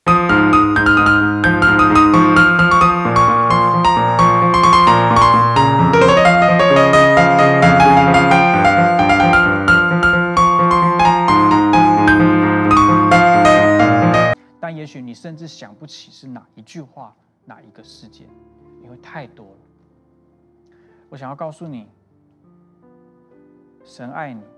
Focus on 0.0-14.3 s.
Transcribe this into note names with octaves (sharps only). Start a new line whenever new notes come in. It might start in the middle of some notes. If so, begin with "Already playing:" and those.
F3 D#6
G#2 F6
G#2 D#6
G#2 G6
F6
G#2 D#6
F6
G#2
F3 G6
F6
G#2
D#6
G#2
D#6
F3 C#6
F3 F6
F3 F6
C#6
F3 D#6
A#2
C#6
A#2
F3 C6
F3
A#5
A#2
F3 C#6
F3
C6
F3 C#6
C6
A#2 A#5
A#2
C#6
C6
A#2
C#3 A#5
F2
A#4
F2 C5
C#5
D#5
F3 F5
D#5
F3
C#5
C#3
D#5
C#3 D#5
F3 F5
C#3 D#5
F2 F5
G#5
C#3
F5
F3
F5
F3 G5
G2
F5
F3
G2 G5
F5
F3 G5
F6
G2
F3 F6
F3
F6
F3
F3 C#6
F3
C6
F3
G#5
F3 A#5
G#2 C6
G#2 A#5
F3 G#5
G#2
G6
F3
G#2
G#2
D#6
C#6
F3
F3 F5
G#2
D#5
G#2
A#2 F5
F3
D#5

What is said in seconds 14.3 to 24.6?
但也许你甚至想不起是哪一句话、哪一个事件，因为太多了。我想要告诉你，神爱你，